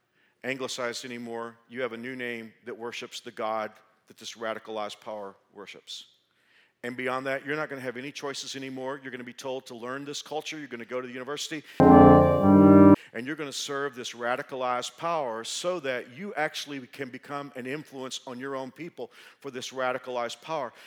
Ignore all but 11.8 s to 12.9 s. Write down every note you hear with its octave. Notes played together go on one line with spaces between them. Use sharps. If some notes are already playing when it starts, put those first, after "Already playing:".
Already playing: F2 D3 G#3 C4
D5
G2 D#3 G3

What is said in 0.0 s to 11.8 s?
anglicized anymore. You have a new name that worships the God that this radicalized power worships. And beyond that, you're not going to have any choices anymore. You're going to be told to learn this culture. You're going to go to the university